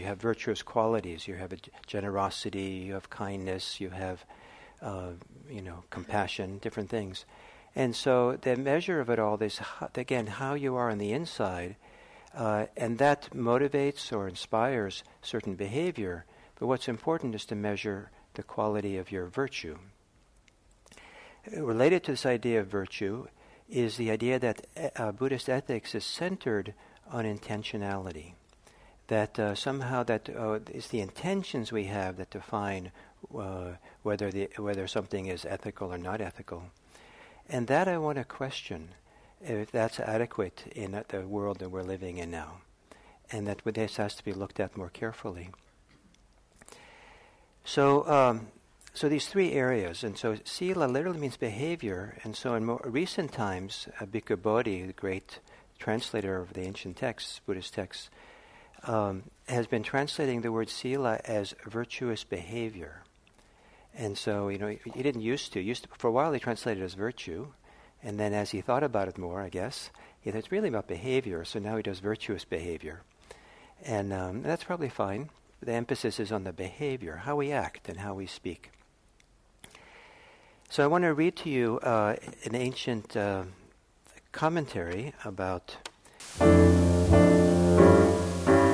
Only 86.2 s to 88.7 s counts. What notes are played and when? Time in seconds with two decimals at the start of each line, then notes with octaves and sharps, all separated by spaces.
86.40 F2 E3 A3 D4
87.08 F2 E3 A3 D4
87.77 G2 E3 G3 C#4
88.47 G2 E3 G3 C#4